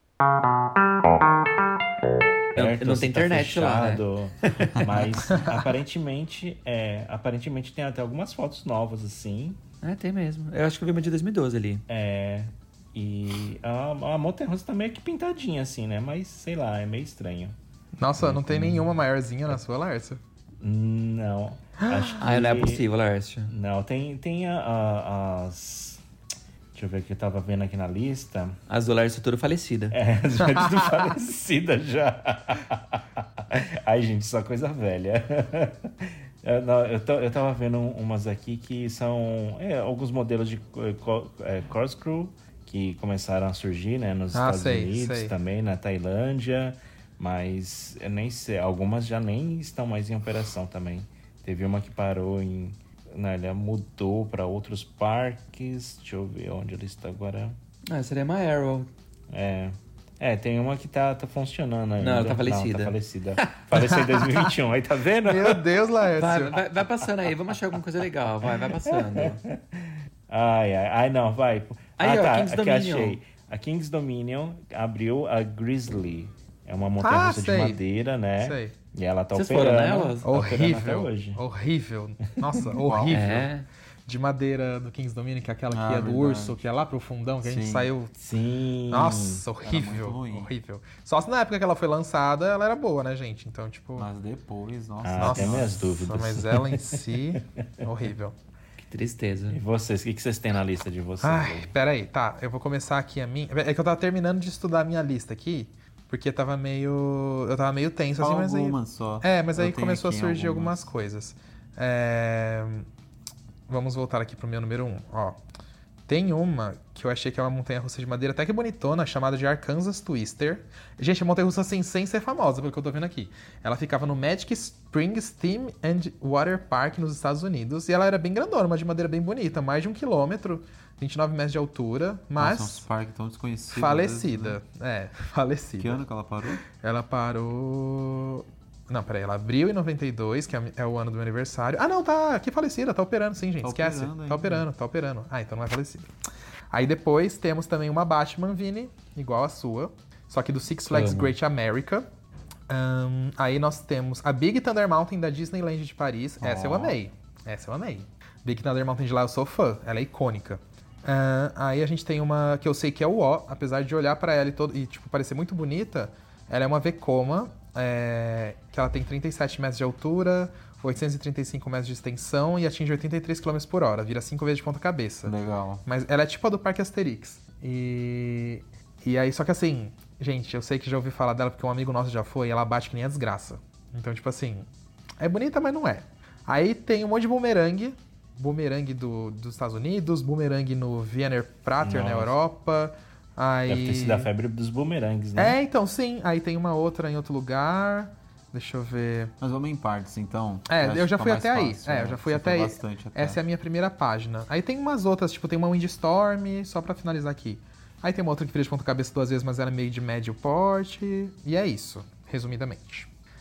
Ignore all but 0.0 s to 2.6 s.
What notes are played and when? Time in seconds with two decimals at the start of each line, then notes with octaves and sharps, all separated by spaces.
0.20 C#3
0.44 B2
0.76 G3
1.04 E2
1.21 D#3
1.46 A4
1.58 G3
1.80 F5
2.03 B1
2.21 A4